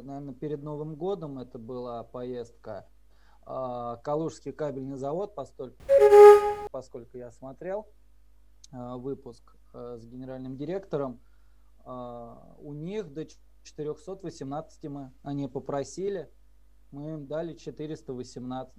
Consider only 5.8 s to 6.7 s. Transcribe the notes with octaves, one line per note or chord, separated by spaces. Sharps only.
C#5
G#4
G#4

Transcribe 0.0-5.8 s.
наверное, перед Новым годом, это была поездка, э, Калужский кабельный завод, поскольку,